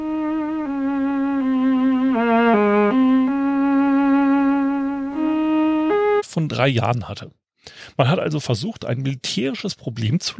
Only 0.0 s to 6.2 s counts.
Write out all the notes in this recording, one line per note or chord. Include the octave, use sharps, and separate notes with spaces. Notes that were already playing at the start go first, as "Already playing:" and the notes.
Already playing: D#4
C#4
C4
A#3
G#3
C4
C#4
D#4
G#4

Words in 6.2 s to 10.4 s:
von drei Jahren hatte. Man hat also versucht, ein militärisches Problem zu